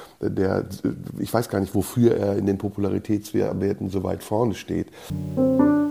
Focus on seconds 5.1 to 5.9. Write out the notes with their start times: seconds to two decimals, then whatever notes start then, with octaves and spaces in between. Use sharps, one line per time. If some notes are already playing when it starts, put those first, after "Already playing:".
Already playing: F#2 D3
5.37 C4
5.59 D4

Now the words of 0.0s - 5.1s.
der, ich weiß gar nicht, wofür er in den Popularitätswerten so weit vorne steht.